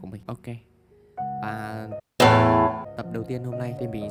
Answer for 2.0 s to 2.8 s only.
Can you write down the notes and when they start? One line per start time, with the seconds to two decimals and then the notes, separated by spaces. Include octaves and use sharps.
2.20 E2 A2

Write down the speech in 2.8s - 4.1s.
tập đầu tiên hôm nay thì mình